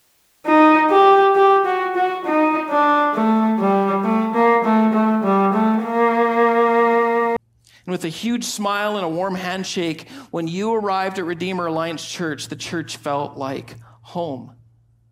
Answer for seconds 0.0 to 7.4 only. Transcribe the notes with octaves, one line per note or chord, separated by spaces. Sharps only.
D#4
G4
G4
F#4
F#4
D#4
D4
A3
G3
A3
A#3
A3
A3
G3
A3
A#3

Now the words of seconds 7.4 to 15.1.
And with a huge smile and a warm handshake, when you arrived at Redeemer Alliance Church, the church felt like home.